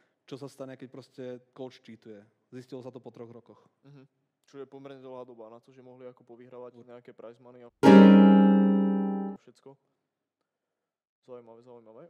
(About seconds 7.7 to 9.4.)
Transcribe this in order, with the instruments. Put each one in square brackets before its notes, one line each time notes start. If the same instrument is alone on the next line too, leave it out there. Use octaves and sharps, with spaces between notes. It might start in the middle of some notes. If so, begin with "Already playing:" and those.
[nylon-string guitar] G3 C4 C#4 D#4 G#4 A#4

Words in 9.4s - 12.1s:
všetko. Zaujímavé, zaujímavé.